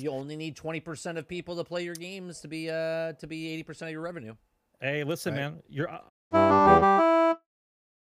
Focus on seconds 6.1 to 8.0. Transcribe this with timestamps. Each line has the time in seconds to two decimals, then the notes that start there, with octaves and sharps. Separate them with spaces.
6.33 G2 E4
6.49 G3 D4
6.65 E2 G4
6.81 G3 G4
6.98 E4